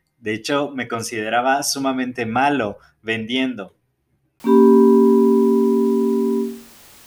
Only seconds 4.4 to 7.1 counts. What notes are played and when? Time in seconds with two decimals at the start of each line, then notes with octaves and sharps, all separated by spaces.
4.44 A#3 C#4 G4 B5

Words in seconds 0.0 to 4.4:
De hecho, me consideraba sumamente malo vendiendo.